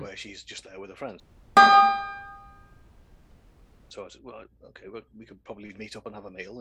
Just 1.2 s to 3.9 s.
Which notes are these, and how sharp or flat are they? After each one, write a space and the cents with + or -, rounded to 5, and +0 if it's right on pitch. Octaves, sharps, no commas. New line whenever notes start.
G5 +30 D#6 -15